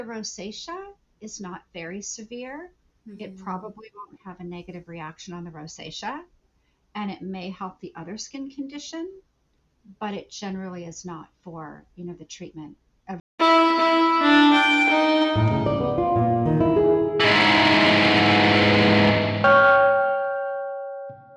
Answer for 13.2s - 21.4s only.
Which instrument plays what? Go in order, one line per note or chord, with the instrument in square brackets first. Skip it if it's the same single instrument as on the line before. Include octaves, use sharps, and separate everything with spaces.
[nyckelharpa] E4
E4
D4
G5
D#4
[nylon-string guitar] A2
C#3
D5
B3
F4
A#2
D#3
E4
G#4
[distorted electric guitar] G#2 E3
[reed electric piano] C#5 G5 F6 G6